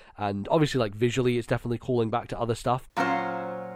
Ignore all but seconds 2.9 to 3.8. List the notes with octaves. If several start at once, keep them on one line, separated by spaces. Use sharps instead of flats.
A#2 F#3 C#4 F4 C5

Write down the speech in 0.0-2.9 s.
and obviously, like visually, it's definitely calling back to other stuff.